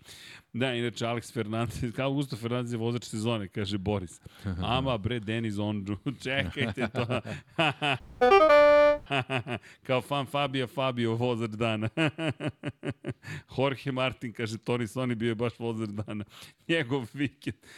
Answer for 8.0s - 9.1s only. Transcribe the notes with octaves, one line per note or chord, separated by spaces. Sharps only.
B3
G4
D#4
D4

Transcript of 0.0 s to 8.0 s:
Da, inače Alex Fernandez, kao Augusto Fernandez je vozač sezone, kaže Boris. Ama bre, Denis Ondžu, čekajte to.